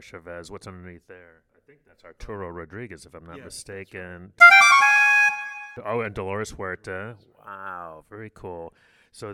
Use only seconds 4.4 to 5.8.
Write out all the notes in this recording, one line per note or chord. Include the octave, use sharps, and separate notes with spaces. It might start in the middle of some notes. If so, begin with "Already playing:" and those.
F5
G5
D6
C#6
G#5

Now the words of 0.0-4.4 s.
Chavez. What's underneath there? I think that's Arturo Rodriguez, if I'm not mistaken.